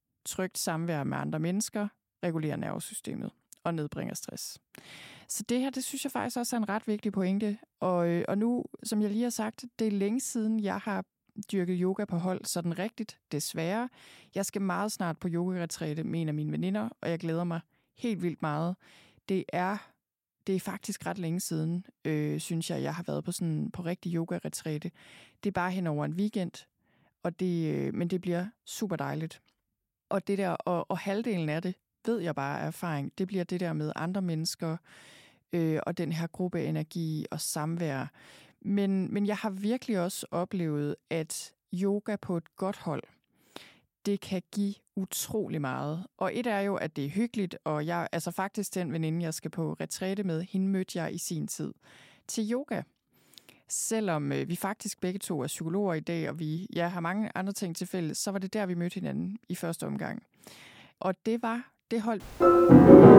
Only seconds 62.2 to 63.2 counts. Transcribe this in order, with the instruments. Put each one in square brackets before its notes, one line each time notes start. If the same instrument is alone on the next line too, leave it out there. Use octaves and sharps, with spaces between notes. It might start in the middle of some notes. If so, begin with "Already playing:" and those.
[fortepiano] F4 C5 E6
F2 D3 E3
D3 E3 F#3 G3 A4
A#1 A#2 G#3 A#3 B3 G4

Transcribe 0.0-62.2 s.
trygt samvær med andre mennesker regulerer nervesystemet og nedbringer stress. Så det her, det synes jeg faktisk også er en ret vigtig pointe. Og, øh, og nu, som jeg lige har sagt, det er længe siden, jeg har dyrket yoga på hold sådan rigtigt, desværre. Jeg skal meget snart på yoga med en af mine veninder, og jeg glæder mig helt vildt meget. Det er det er faktisk ret længe siden, øh, synes jeg, jeg har været på sådan på rigtig yoga Det er bare hen over en weekend, og det, øh, men det bliver super dejligt. Og det der, og, og halvdelen af det, ved jeg bare af erfaring, det bliver det der med andre mennesker, øh, og den her gruppe energi og samvær. Men, men jeg har virkelig også oplevet, at yoga på et godt hold, det kan give utrolig meget. Og et er jo, at det er hyggeligt, og jeg, altså faktisk den veninde, jeg skal på retræte med, hende mødte jeg i sin tid til yoga selvom øh, vi faktisk begge to er psykologer i dag, og vi ja, har mange andre ting til fælles, så var det der, vi mødte hinanden i første omgang. Og det var det hold,